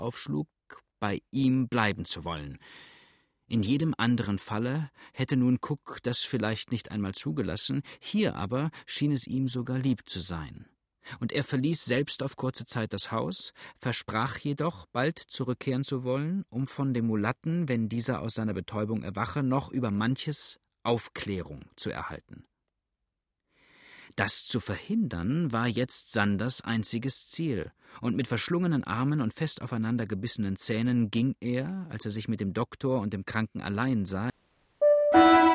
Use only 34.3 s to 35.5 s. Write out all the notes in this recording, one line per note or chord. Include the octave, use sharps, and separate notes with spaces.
D5
E4 F#5 F#6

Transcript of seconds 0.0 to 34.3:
aufschlug, bei ihm bleiben zu wollen. In jedem anderen Falle hätte nun Cook das vielleicht nicht einmal zugelassen, hier aber schien es ihm sogar lieb zu sein und er verließ selbst auf kurze Zeit das Haus, versprach jedoch, bald zurückkehren zu wollen, um von dem Mulatten, wenn dieser aus seiner Betäubung erwache, noch über manches Aufklärung zu erhalten. Das zu verhindern war jetzt Sanders einziges Ziel, und mit verschlungenen Armen und fest aufeinander gebissenen Zähnen ging er, als er sich mit dem Doktor und dem Kranken allein sah,